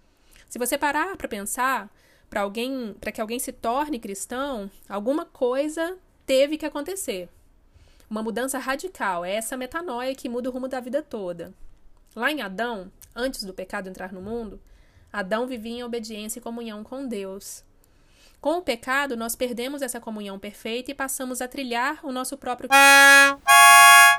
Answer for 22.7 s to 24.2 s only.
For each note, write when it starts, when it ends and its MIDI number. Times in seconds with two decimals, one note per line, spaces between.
22.72 23.28 61
22.72 23.28 80
23.48 24.12 77
23.48 24.12 80
23.48 24.12 85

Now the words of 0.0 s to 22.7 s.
Se você parar para pensar, para alguém, para que alguém se torne cristão, alguma coisa teve que acontecer. Uma mudança radical, é essa metanoia que muda o rumo da vida toda. Lá em Adão, antes do pecado entrar no mundo, Adão vivia em obediência e comunhão com Deus. Com o pecado, nós perdemos essa comunhão perfeita e passamos a trilhar o nosso próprio